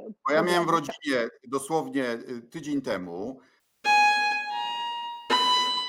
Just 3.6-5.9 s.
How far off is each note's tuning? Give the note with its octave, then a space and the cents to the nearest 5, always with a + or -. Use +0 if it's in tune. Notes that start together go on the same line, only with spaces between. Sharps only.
G#5 +5
A#5 +25
B5 +15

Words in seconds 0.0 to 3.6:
Bo ja miałem w rodzinie dosłownie y, tydzień temu